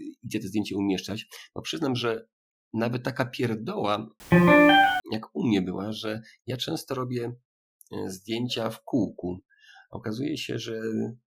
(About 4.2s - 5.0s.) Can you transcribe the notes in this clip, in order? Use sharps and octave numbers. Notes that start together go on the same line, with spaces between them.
F3
D4
G5
F#5